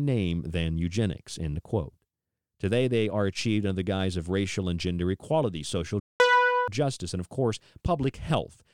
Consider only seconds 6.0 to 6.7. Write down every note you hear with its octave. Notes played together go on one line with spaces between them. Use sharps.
B4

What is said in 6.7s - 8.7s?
justice, and of course, public health,